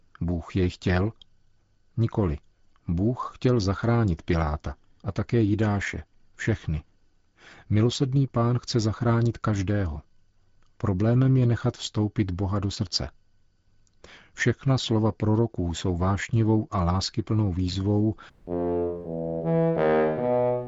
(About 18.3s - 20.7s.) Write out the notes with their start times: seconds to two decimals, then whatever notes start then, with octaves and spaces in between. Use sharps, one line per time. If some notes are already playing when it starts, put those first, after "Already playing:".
18.47 F2
19.04 E2
19.43 E3
19.75 D#2
20.17 B2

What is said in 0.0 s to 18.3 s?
Bůh jej chtěl? Nikoli. Bůh chtěl zachránit Piláta a také Jidáše, všechny. Milosedný pán chce zachránit každého. Problémem je nechat vstoupit Boha do srdce. Všechna slova proroků jsou vášnivou a láskyplnou výzvou,